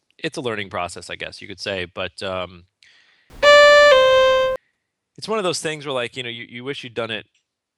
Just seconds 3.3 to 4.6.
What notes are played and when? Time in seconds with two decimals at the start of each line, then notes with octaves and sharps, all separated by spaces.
3.44 D5
3.92 C5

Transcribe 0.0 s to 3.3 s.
it's a learning process i guess you could say. But um,